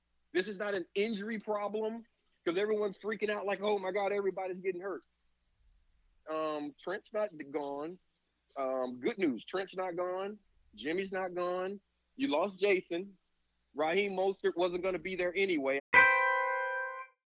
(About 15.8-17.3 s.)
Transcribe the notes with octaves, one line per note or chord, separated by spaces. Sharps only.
B4 C5 G5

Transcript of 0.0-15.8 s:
This is not an injury problem because everyone's freaking out like, oh my God, everybody's getting hurt. Um, Trent's not gone. Um, good news, Trent's not gone. Jimmy's not gone. You lost Jason. Raheem Mostert wasn't going to be there anyway.